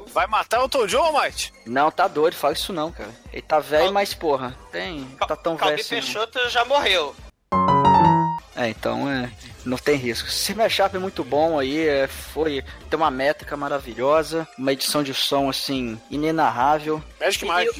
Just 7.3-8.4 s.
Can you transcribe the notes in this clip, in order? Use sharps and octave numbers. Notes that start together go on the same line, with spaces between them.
F#2 C6
C#3 B5
F#2 A#5
A5
E3 A#5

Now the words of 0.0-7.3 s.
Vai matar o Tom John, Mike? Não, tá doido, fala isso não, cara. Ele tá velho, mas porra, tem. Tá tão velho Calbi assim. Peixoto já morreu.